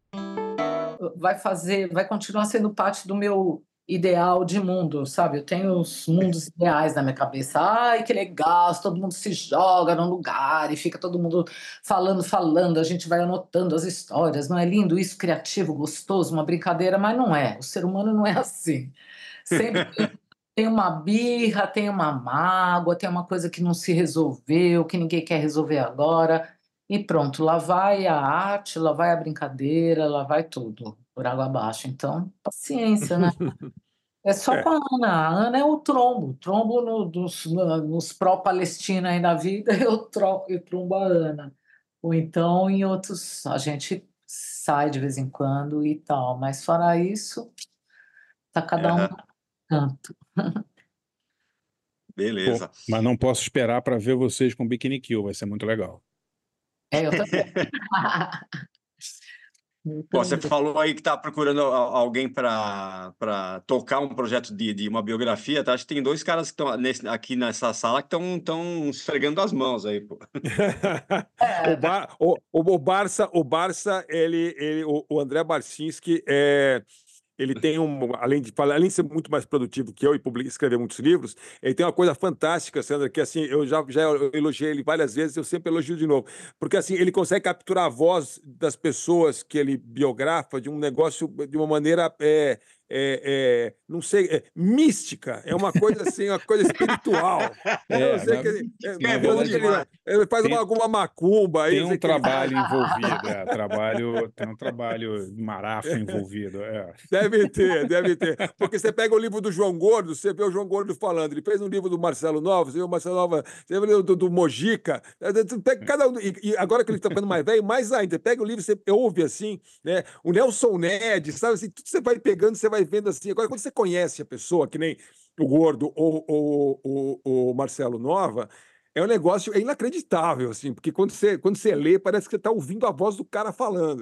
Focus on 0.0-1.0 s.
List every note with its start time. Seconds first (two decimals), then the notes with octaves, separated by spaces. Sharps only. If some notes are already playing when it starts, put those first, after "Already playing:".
0.13 G3 E4
0.37 A4
0.58 D#3 B3 C#4 D4 E4 F#4 E5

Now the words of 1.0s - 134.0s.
vai fazer, vai continuar sendo parte do meu ideal de mundo, sabe? Eu tenho os mundos ideais na minha cabeça. Ai, que legal, todo mundo se joga num lugar e fica todo mundo falando, falando, a gente vai anotando as histórias. Não é lindo isso, criativo, gostoso, uma brincadeira, mas não é. O ser humano não é assim. Sempre tem uma birra, tem uma mágoa, tem uma coisa que não se resolveu, que ninguém quer resolver agora. E pronto, lá vai a arte, lá vai a brincadeira, lá vai tudo por água abaixo. Então, paciência, né? É só É. com a Ana. A Ana é o trombo. Trombo no- dos, no- nos pró-Palestina aí da vida, eu, tro, eu trombo a Ana. Ou então em outros, a gente sai de vez em quando e tal. Mas fora isso, tá cada um canto. Beleza. Pô, mas não posso esperar para ver vocês com Bikini Kill, vai ser muito legal. É, eu também. Pô, você falou aí que tá procurando alguém para tocar um projeto de, de uma biografia, tá? Acho que tem dois caras que estão nesse- aqui nessa sala que estão tão esfregando as mãos aí, pô. O, Bar- o- o- o Barça, o Barça, ele, ele, o, o André Barcinski, é, ele tem um, além de além de ser muito mais produtivo que eu e escrever muitos livros, ele tem uma coisa fantástica, Sandra, que assim, eu já, já elogiei ele várias vezes, eu sempre elogio de novo, porque assim, ele consegue capturar a voz das pessoas que ele biografa de um negócio de uma maneira é, é, é, não sei, é, mística, é uma coisa assim, uma coisa espiritual. É, eu sei que ele, é, verdade, que ele- faz tem- uma, alguma macumba aí. Tem um que trabalho faz. envolvido, é, trabalho, tem um trabalho de marafo envolvido, é. Deve ter, deve ter. Porque você pega o livro do João Gordo, você vê o João Gordo falando. Ele fez um livro do Marcelo Nova, você vê o Marcelo Nova, você vê o livro do, do Mojica. Pega cada um, e, e agora que ele está ficando mais velho, mais ainda. Pega o livro, você ouve assim, né? O Nelson Ned, sabe assim, tudo você vai pegando, você vai vendo assim. Agora, quando você conhece a pessoa, que nem o Gordo ou ou- ou- o Marcelo Nova. É um negócio é inacreditável, assim, porque quando você, quando você lê, parece que você está ouvindo a voz do cara falando.